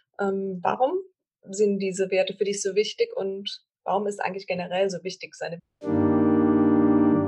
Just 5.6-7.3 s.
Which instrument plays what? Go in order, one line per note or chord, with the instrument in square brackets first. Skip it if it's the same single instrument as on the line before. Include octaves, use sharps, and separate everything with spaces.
[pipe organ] G2 D#3 G3 A#3 D4